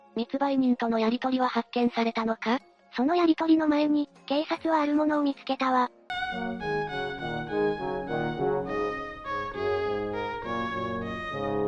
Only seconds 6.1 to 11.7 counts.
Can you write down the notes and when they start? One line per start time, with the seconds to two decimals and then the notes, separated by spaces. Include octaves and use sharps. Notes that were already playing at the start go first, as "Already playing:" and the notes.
Already playing: F#5
6.31 F#3 A#3
6.61 D#3 G#3 G#5
6.90 C#3 F#3 F#5
7.20 A#2 D#3 F#5
7.49 D#3 G#3 G#5
7.79 C#3 F#3
8.08 A#2 D#3 F#5
8.37 C#3 F#3
8.67 G#2 C#3 D#5
9.26 G#2 C#5
9.55 F#2 G#4
9.84 G#2
10.14 A#4
10.43 F#2 A#2 C#5
10.73 F#2 A#2
11.03 D#5
11.32 G#2 C#3